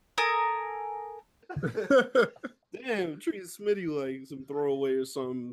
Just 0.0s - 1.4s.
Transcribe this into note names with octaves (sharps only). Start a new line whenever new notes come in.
A4 A#4 G#5 D#6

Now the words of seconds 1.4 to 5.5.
Damn, treat Smitty like some throwaway or something.